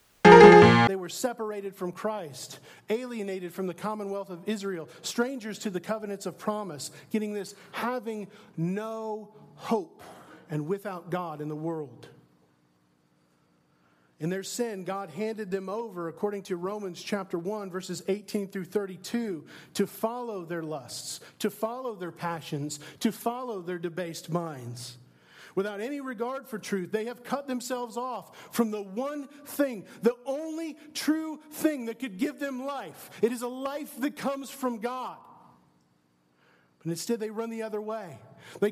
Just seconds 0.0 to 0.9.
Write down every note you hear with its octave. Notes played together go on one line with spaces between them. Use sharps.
F3 G#4
A#4
G#4
F3
G#4
A#2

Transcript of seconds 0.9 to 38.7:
they were separated from Christ, alienated from the commonwealth of Israel, strangers to the covenants of promise, getting this, having no hope and without God in the world. In their sin, God handed them over, according to Romans chapter 1, verses 18 through 32, to follow their lusts, to follow their passions, to follow their debased minds. Without any regard for truth, they have cut themselves off from the one thing, the only true thing that could give them life. It is a life that comes from God. But instead, they run the other way. They